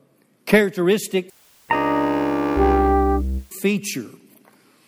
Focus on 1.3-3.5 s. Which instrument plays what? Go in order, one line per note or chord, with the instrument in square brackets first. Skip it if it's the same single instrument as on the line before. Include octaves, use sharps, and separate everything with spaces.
[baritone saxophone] C#2 [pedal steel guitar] D4 D#5 A#5
[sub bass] C2 [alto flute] G4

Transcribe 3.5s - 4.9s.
feature.